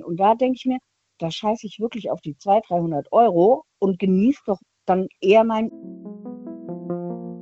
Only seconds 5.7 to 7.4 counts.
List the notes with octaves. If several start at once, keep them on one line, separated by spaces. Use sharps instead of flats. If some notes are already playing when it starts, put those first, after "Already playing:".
Already playing: A3 C4 E4
F#3
G#3
B3
E4
F3
F3
A#3